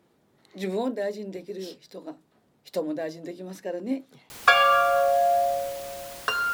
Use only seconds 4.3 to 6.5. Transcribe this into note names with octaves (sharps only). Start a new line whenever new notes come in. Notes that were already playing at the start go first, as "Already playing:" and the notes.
C#5 F5 D6
F6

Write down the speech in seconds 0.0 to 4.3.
自分を大事にできる人が人も大事にできますからね。